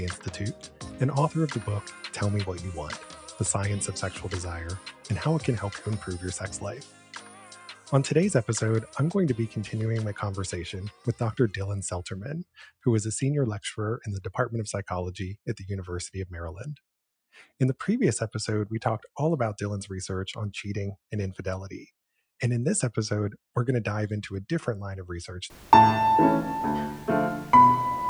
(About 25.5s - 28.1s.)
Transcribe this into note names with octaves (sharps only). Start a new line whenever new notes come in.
A2 A5
E3 A3 C#4
D2
D3 F3 A3
B2 B5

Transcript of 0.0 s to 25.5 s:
Institute and author of the book Tell Me What You Want The Science of Sexual Desire and How It Can Help You Improve Your Sex Life. On today's episode, I'm going to be continuing my conversation with Dr. Dylan Selterman, who is a senior lecturer in the Department of Psychology at the University of Maryland. In the previous episode, we talked all about Dylan's research on cheating and infidelity. And in this episode, we're going to dive into a different line of research